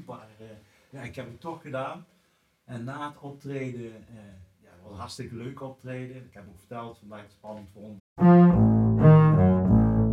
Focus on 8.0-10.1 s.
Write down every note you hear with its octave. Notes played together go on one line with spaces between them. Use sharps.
F3
A1
D#3
F#2
A1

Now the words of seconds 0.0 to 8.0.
Maar eh, ja, ik heb het toch gedaan. En na het optreden, eh, ja, was hartstikke leuk optreden. Ik heb ook verteld vandaag het spannend vond.